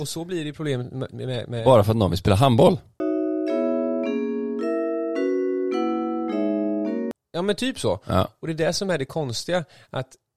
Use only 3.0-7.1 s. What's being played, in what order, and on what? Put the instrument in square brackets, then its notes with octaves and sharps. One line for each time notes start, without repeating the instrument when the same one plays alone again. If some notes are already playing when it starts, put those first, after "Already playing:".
Already playing: [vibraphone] D#4 F#4 C#5 E5
B3 E4 G#4 C#5 E5
A#3 C#4 G#4
E4 A#4 E5
C#4 F#4 B4
A#3 E4 B4 F#5
G#3 D#4 G#4 C#5 E5
A#3 C#4 F#4 A#4 C#5